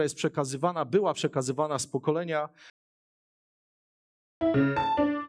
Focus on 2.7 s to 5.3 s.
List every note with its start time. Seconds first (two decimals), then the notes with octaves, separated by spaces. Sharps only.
4.41 E4
4.54 C#3
4.76 A5
4.97 D4